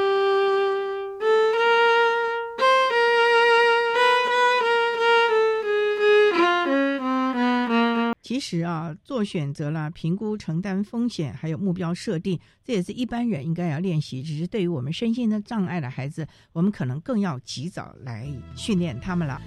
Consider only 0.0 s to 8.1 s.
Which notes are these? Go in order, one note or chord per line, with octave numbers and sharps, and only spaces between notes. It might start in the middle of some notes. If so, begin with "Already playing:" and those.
Already playing: G4
A4
A#4
C5
A#4
B4
B4
A#4
A#4
A4
G#4
G#4
F4
C#4
C4
B3
A#3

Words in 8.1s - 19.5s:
其实啊，做选择啦、评估、承担风险，还有目标设定，这也是一般人应该要练习。只是对于我们身心的障碍的孩子，我们可能更要及早来训练他们了。